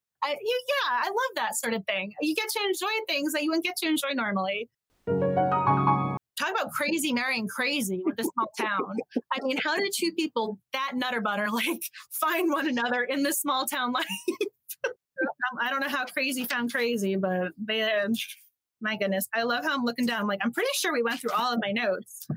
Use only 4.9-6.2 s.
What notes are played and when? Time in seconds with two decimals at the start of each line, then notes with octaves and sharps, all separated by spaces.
5.07 F#2 C#3 F#3 A#4
5.22 C#5
5.36 C#5 F#5
5.52 A#5 D#6
5.67 C#2 C#3 F#3 G#5 C#6
5.77 D#6
5.87 G#5 C#6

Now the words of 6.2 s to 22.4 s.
Talk about crazy marrying crazy with this small town. I mean, how did two people that nutter butter like find one another in this small town life? I don't know how crazy found crazy, but they. My goodness. I love how I'm looking down. I'm like, I'm pretty sure we went through all of my notes.